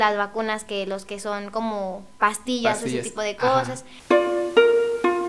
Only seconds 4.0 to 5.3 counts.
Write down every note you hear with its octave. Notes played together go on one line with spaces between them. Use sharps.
F4 D5
A#4
F4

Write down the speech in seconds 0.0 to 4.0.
las vacunas que los que son como pastillas, o ese tipo de cosas.